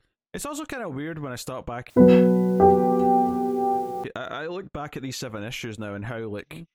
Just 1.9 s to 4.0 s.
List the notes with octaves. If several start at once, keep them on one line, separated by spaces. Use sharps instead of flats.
B2 F#3 B4
G4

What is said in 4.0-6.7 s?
At, I, I look back at these seven issues now and how like Mhm.